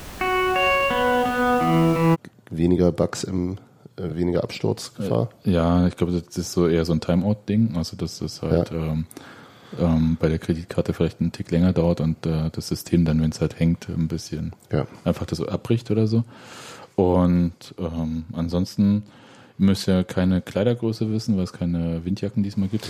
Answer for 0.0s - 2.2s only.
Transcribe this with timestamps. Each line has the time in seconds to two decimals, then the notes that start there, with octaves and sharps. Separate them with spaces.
0.21 F#4
0.56 C#5
0.90 B3
1.25 B3
1.61 E3
1.96 E3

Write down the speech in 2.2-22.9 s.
Weniger Bugs im, äh, weniger Absturzgefahr. Ja, ich glaube, das ist so eher so ein Timeout-Ding. Also, dass es halt ähm, ähm, bei der Kreditkarte vielleicht einen Tick länger dauert und äh, das System dann, wenn es halt hängt, ein bisschen Ja. einfach das so abbricht oder so. Und ähm, ansonsten müsst ihr keine Kleidergröße wissen, weil es keine Windjacken diesmal gibt.